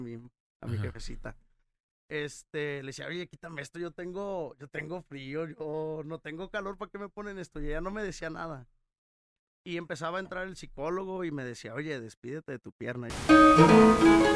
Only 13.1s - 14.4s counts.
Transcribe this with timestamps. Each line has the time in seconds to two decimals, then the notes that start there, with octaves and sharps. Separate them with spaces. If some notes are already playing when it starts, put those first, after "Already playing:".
13.29 D#4 C#5
13.56 D#3 E3 A#4 C#5
13.69 A#2 A3 B3
14.01 G3 G#3 E4
14.20 G#4 C#5